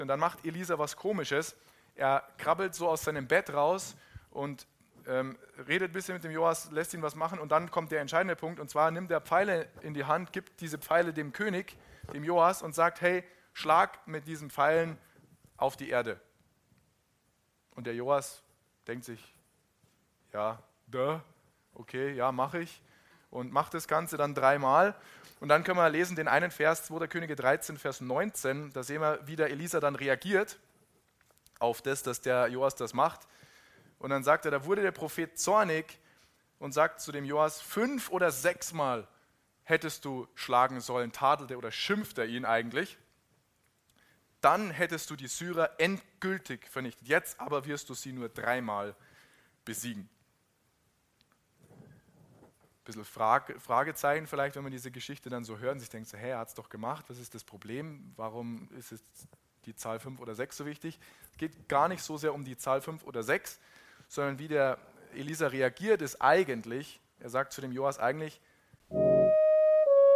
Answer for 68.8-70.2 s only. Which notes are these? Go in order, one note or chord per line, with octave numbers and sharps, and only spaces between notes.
D#2 C#3 F#3 D#5
C#5